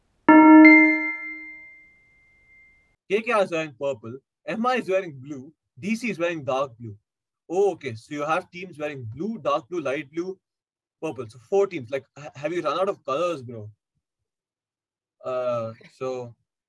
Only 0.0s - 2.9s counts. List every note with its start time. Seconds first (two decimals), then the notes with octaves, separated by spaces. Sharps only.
0.29 D#4
0.65 C7